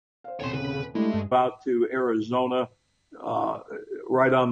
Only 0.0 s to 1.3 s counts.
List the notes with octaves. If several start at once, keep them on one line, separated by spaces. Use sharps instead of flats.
C5 F5
D#1 C3 C#5 C6
C#3 B4
G#3 A3 D4 E4 G4
G2